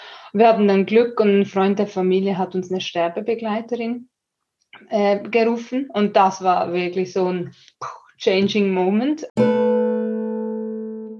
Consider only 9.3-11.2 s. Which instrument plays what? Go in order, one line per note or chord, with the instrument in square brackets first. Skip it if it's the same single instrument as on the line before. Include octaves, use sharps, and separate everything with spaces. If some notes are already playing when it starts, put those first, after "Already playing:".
[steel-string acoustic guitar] A3 B4